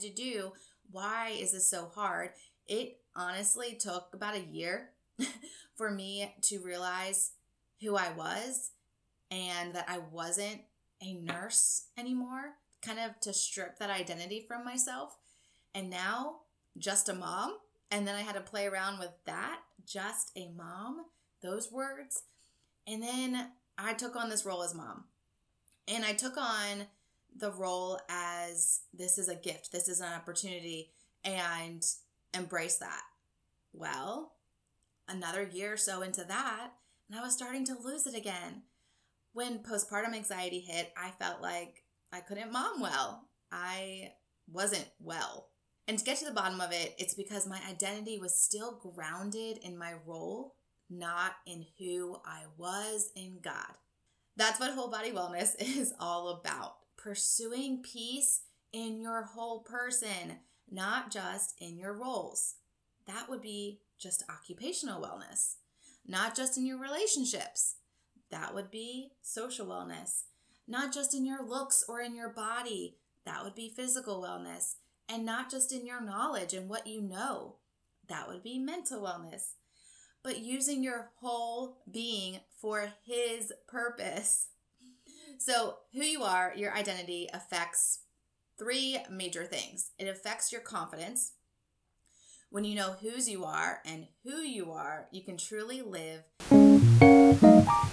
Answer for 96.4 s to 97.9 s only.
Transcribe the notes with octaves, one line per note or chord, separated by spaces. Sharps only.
G#3 C#4
A#2
C#4 A#4 C#5 F5 F#5 C#7
F#3 G3 A3 D#4 D#5 F5
G#5 A#5 D6